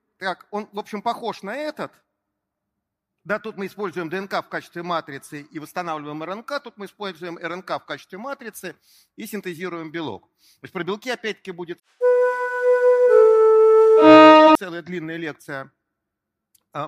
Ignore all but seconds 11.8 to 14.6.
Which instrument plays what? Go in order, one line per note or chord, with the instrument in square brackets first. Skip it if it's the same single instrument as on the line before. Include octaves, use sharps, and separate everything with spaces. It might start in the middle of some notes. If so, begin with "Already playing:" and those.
[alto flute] B4
A4
[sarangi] D#4